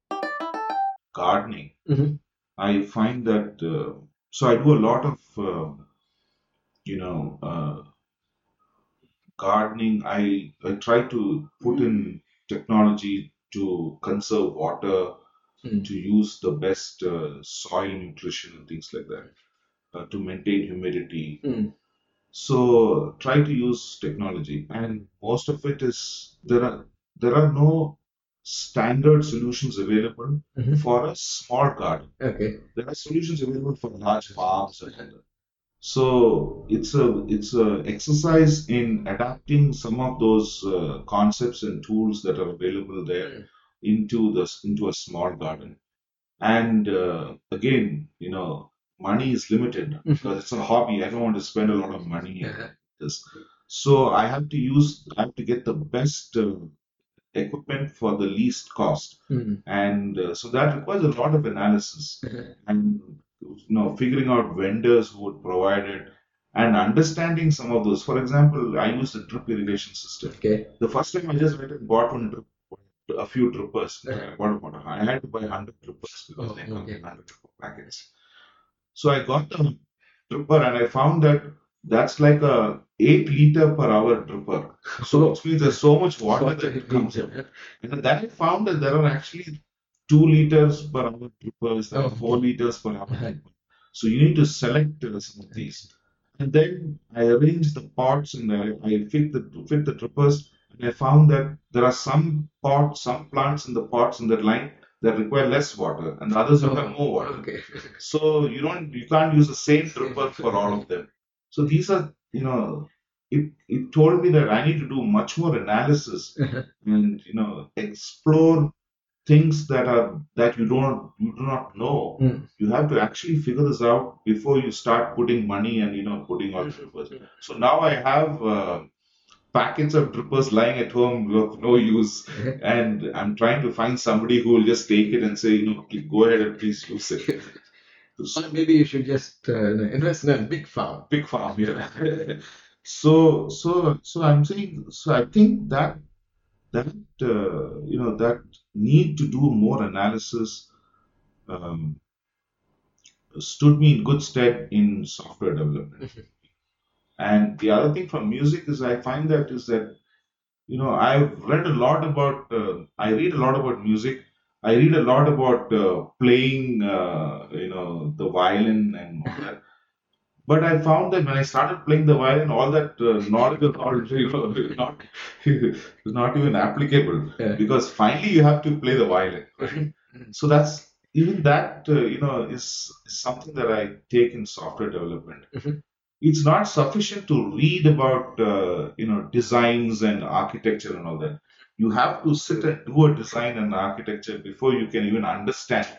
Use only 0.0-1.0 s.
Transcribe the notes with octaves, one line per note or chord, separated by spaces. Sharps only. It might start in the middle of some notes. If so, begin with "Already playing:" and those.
G4
D5
E4
A4
G5